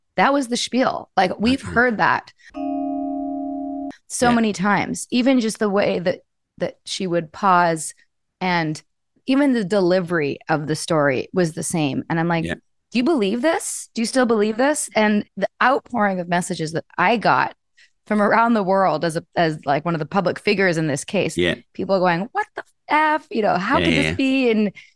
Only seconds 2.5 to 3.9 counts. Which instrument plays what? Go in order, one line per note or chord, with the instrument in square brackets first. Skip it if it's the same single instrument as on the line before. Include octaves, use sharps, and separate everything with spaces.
[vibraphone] C#4 D#4 D#5 F5 G5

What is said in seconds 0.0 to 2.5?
that was the spiel. Like we've heard that